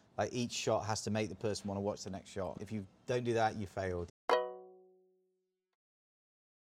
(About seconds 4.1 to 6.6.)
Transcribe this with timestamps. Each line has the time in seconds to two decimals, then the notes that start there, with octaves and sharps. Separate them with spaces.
4.29 F#3 B4 D#5